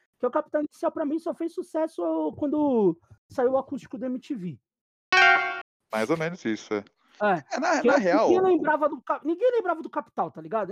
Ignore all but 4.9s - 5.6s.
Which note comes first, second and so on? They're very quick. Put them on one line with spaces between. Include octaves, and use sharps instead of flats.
F#4 G5 F5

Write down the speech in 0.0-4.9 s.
Que o Capital Inicial, pra mim, só fez sucesso quando saiu o acústico do MTV.